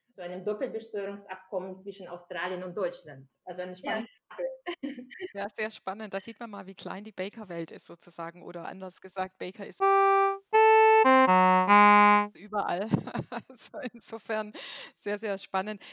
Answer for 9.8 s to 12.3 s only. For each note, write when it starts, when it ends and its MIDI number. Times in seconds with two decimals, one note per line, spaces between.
9.82 10.32 67
10.54 11.00 69
11.05 11.24 60
11.28 11.63 54
11.68 12.21 56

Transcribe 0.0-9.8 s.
zu einem Doppelbesteuerungsabkommen zwischen Australien und Deutschland. Also eine spannende ja, sehr spannend. Da sieht man mal, wie klein die Baker-Welt ist sozusagen oder anders gesagt, Baker ist